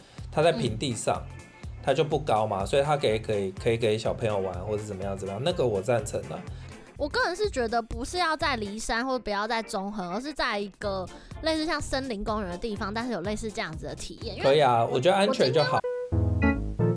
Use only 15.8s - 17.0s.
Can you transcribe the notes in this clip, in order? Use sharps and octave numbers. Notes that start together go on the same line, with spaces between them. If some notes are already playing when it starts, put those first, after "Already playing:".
B4
E2 G#2
D#2 A3 C#4 F6 B6 D#7
G#1
A#2 D#3 F3 A4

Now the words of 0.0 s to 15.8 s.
它在平地上，它就不高嘛，所以它给可以可以给小朋友玩，或者怎么样怎么样，那个我赞成的。我个人是觉得不是要在骊山或者不要在中和，而是在一个类似像森林公园的地方，但是有类似这样子的体验。可以啊，我觉得安全就好。